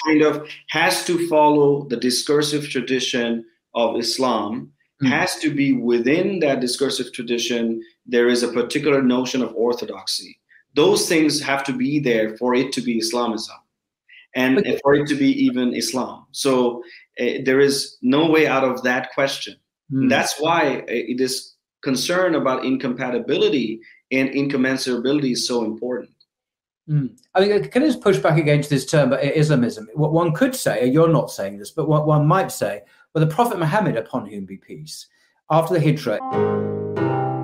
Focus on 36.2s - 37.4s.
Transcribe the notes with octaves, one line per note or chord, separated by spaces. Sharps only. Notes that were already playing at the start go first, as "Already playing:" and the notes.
Already playing: C4
G#2 D#3 G3
C3 E3 G3